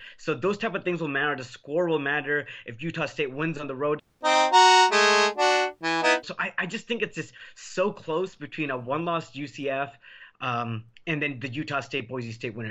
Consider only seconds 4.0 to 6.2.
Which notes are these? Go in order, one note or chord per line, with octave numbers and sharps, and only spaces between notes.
C4 D#4
F#4 A#5
G#3 A3
D4 F#4
E3
B3 D#4 E4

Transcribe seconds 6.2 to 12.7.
So I, I just think it's just so close between a one loss UCF. Um, and then the Utah State Boise State winner.